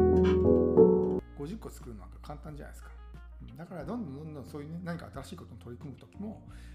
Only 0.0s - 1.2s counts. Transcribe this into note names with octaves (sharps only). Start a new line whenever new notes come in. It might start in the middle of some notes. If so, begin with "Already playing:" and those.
Already playing: E1 F#4
F#3
E2
F#3 A4